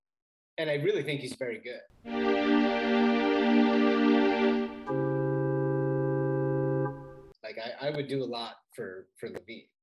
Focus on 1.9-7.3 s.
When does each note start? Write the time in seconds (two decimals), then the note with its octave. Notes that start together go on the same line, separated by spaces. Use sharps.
2.03 A#3 D4 G4
4.88 C#3 C#4 E4 G4 C5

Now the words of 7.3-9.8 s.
Like I, I would do a lot for for LaVine.